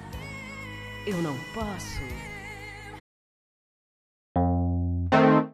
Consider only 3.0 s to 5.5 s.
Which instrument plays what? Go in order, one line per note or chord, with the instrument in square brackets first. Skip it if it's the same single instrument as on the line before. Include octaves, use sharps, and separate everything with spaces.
[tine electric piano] F2
[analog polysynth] D#3 A3 C4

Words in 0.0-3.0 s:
eu não posso.